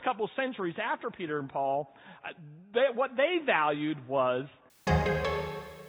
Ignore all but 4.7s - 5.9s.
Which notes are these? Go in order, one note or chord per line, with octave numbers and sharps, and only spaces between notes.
D#2 D#3 F#3 G#4 C5
G#4 C5
A4 C#5